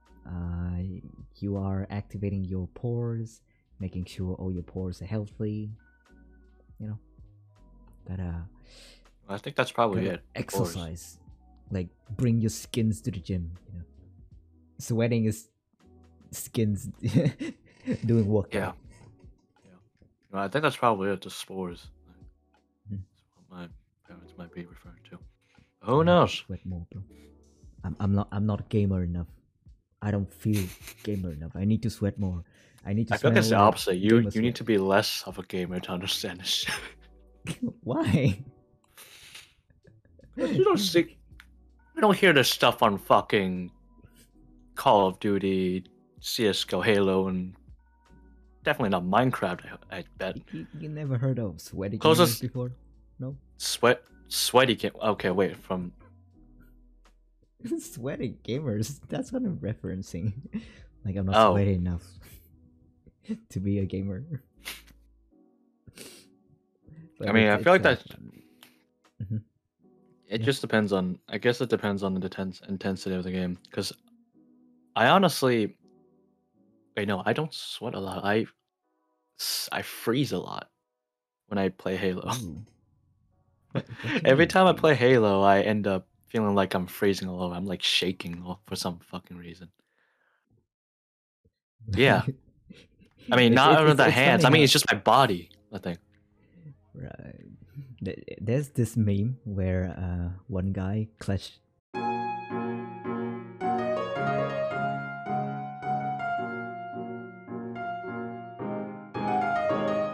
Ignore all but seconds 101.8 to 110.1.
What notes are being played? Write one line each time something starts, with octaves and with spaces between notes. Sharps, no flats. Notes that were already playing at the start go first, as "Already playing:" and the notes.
A#2 F#3 G#5
A#2 F#3
A#2 F#3
A#2 F#3 F#5
D#5
C#5
C#3 G#3 F5
D#5
C#5
D#5
C#3 G#3 F5
C#3 G#3 F#5
C#3 G#3 F#5
F#5
F5
A#2 F#3
A#2 F#3
A#2 F#3
F5
A#2 F#3
C3 D#3 G#3
C3 D#3 G#3 G#5
F#5
F5
D#5
C3 D#3 G#3 C#5
D#5